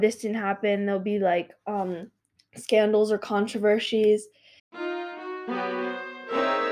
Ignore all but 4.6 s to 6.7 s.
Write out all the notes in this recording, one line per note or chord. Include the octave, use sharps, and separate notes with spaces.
D#4 F4
F#4
F#3 B3 F#4 G4
C5
C4 D#4 G#4 A#4 C#5 E5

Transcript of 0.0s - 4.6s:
this didn't happen. There'll be like, um, scandals or controversies